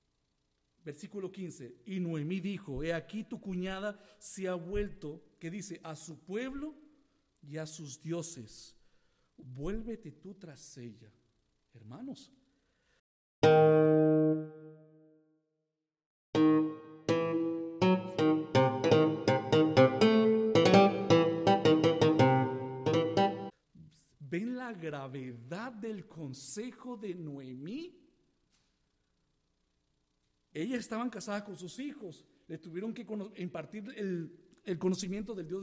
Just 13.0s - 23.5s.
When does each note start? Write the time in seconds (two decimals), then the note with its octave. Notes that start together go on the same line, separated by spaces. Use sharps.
13.43 D#3
16.35 D#3
17.09 E3
17.82 F#3
18.18 D#3
18.55 C3
18.84 E3
18.91 D#3
19.28 C3
19.52 D#3
19.77 C3
20.01 A3
20.55 E3
20.65 F#3
20.74 G3
21.10 E3
21.47 G3
21.65 D#3
21.84 E3
22.01 D#3
22.19 C3
22.86 D#3
22.93 E3
23.17 G3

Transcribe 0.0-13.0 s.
Versículo 15. Y Noemí dijo, he aquí tu cuñada se ha vuelto, que dice, a su pueblo y a sus dioses. Vuélvete tú tras ella. Hermanos,